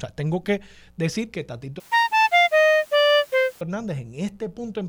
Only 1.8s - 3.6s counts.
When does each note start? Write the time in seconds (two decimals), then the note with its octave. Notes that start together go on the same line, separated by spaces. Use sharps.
1.92 A#5
2.12 A5
2.32 F5
2.52 D#5
2.92 D5
3.32 C5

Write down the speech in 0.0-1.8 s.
sea, tengo que decir que Tatito